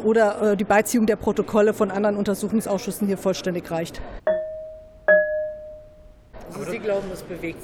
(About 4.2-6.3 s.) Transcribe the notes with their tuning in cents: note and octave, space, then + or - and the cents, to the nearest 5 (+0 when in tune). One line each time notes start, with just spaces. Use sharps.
D#5 +15
D#5 -25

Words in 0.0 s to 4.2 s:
oder die Beiziehung der Protokolle von anderen Untersuchungsausschüssen hier vollständig reicht.